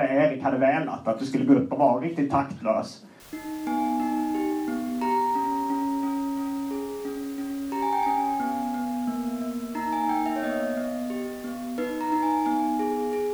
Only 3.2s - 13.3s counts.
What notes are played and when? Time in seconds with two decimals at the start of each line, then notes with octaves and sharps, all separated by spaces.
3.33 D#4
3.67 B3 G#5
4.00 D#4
4.35 G4
4.68 B3
5.01 G4 A#5
5.35 C#4
5.70 C#4
6.03 C#4
6.38 C#4
6.71 G#4
7.05 C#4
7.38 C#4
7.72 G4 A#5
7.82 G#5
7.93 G5
8.03 C#4 G#5
8.40 B3
8.74 B3
9.07 A#3
9.42 A#3
9.75 D#4 A#5
9.93 G#5
10.09 A#3 G5
10.26 E5
10.36 C#5
10.42 B3 D#5
10.77 B3
11.10 G4
11.44 B3
11.78 D#4 B4
12.01 A#5
12.12 D#4
12.23 G#5
12.45 B3 G#5
12.79 G#4
13.13 G#4